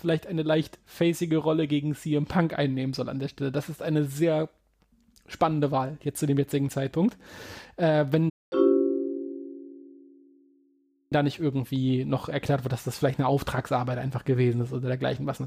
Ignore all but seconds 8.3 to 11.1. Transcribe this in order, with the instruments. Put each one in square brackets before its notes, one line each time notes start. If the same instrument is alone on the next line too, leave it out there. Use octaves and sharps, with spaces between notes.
[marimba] C#4 E4 F4 G4 C5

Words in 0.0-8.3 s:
vielleicht eine leicht facige Rolle gegen CM Punk einnehmen soll an der Stelle. Das ist eine sehr spannende Wahl jetzt zu dem jetzigen Zeitpunkt, äh, wenn